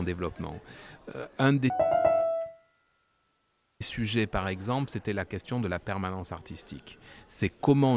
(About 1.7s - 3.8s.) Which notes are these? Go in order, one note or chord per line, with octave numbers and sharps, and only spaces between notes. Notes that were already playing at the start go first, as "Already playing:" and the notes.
Already playing: F#5
E5
F5
E5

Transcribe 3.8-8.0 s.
sujets, par exemple, c'était la question de la permanence artistique. C'est comment